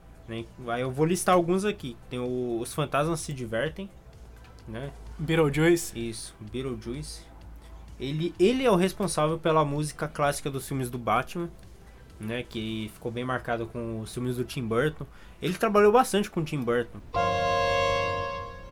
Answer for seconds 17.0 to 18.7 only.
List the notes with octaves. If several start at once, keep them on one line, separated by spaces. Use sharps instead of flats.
G1 F2 A#4 C5 C#5 F5 C6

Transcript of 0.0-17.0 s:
Né? Aí eu vou listar alguns aqui. Tem o Os Fantasmas Se Divertem, né? Beetlejuice. Isso, Beetlejuice. Ele, ele é o responsável pela música clássica dos filmes do Batman, né? Que ficou bem marcado com os filmes do Tim Burton. Ele trabalhou bastante com o Tim Burton.